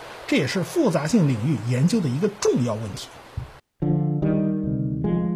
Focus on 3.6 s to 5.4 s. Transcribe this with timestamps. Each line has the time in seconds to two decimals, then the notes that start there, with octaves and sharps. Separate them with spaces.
3.82 D3 F3
4.22 D#3 G3
4.63 D2 C3
5.04 F3 G#3